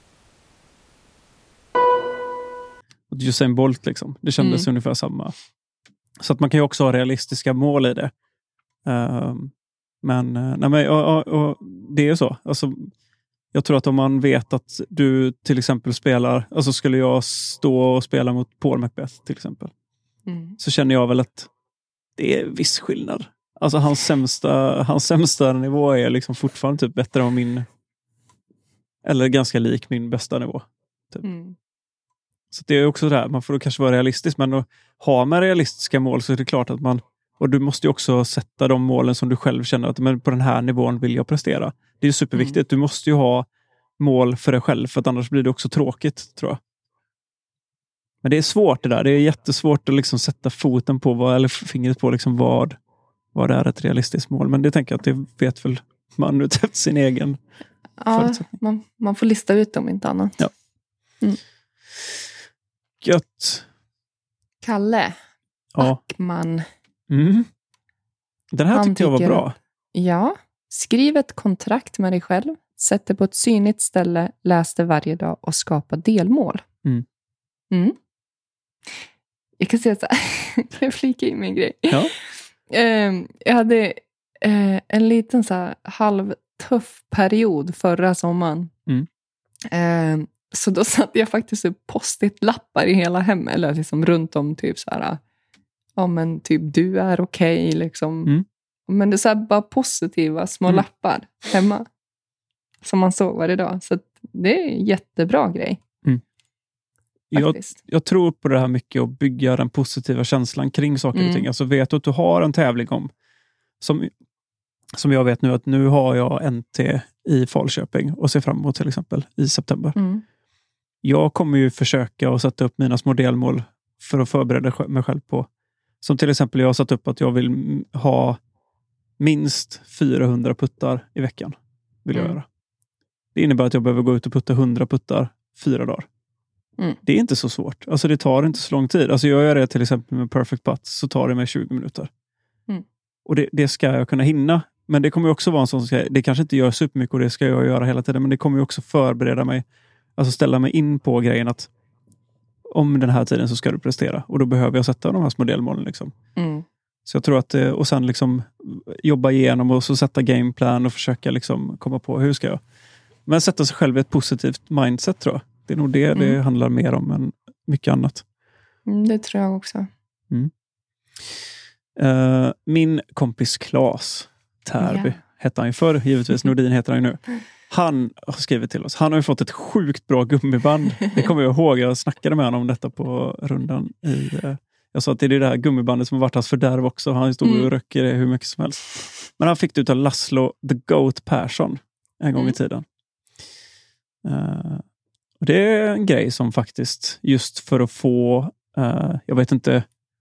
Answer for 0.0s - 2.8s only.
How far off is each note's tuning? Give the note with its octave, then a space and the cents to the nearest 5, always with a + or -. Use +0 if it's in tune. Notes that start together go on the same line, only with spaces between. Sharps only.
B4 +0 B5 +0